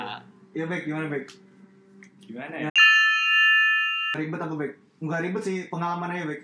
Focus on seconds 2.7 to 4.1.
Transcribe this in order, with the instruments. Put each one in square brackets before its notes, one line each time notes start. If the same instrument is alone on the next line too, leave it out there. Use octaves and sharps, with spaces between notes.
[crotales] E6 A6 D#7 F7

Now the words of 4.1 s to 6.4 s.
Ribet apa, Bek? Enggak ribet sih, pengalaman aja, Bek.